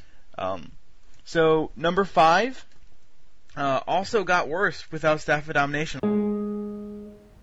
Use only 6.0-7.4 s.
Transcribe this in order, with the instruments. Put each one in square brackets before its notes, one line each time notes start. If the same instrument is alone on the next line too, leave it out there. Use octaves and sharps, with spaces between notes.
[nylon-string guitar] G#3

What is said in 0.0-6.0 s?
Um, so number five uh, also got worse without Staff of Domination.